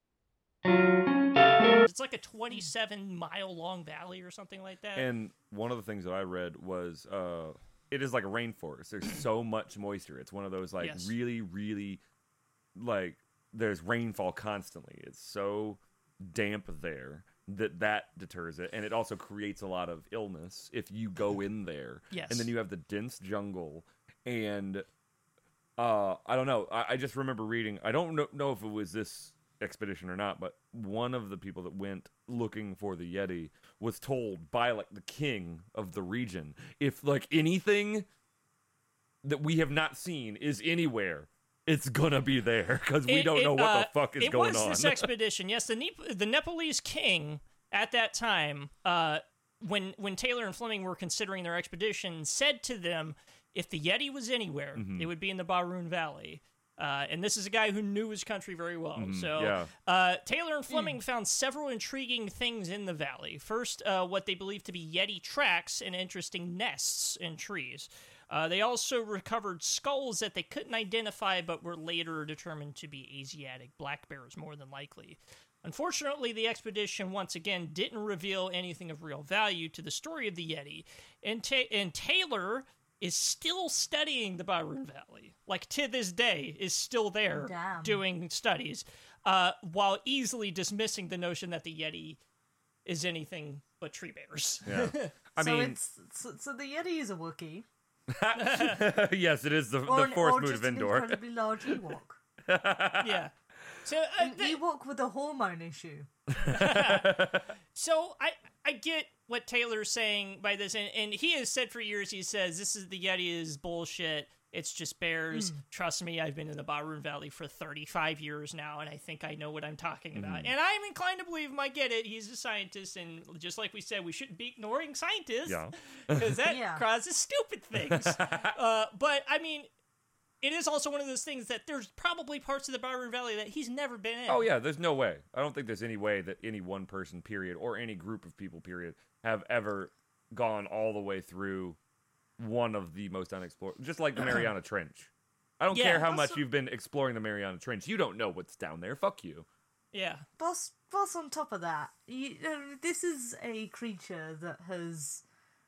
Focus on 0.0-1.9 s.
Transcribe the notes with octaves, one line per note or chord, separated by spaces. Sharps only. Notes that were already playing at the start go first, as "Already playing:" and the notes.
F#3 F4
C#4
G4 A4 F5
A3 A4 A#4